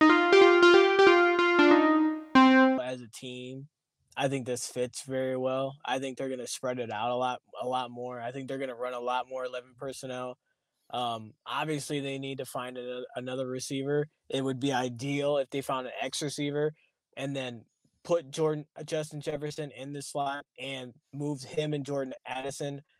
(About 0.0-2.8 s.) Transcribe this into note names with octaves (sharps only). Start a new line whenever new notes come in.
D#4
F4
G4
F4
F4
G4
G4
F4
F4
D4
D#4
C4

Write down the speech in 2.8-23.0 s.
as a team I think this fits very well. I think they're going to spread it out a lot, a lot more. I think they're going to run a lot more 11 personnel. Um, obviously, they need to find a, another receiver. It would be ideal if they found an X receiver and then put Jordan Justin Jefferson in the slot and moved him and Jordan Addison